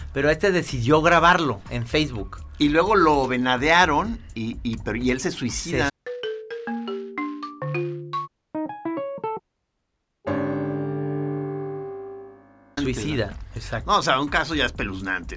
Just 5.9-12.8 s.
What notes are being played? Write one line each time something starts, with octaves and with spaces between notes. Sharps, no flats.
B4
A4
A#4
A#3
G4
D4
D6
D3
F4
C#6
D#4
G#5
E4
C#5
A4
G#1 D3 C#4 D4 G4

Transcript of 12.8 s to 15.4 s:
antes, suicida, ¿verdad? exacto. No, o sea, un caso ya espeluznante.